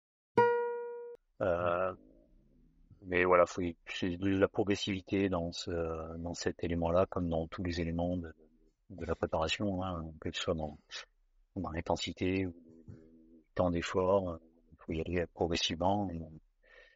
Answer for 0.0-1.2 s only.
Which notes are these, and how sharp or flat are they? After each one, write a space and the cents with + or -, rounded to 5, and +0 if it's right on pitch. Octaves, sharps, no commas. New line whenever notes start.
A#4 +40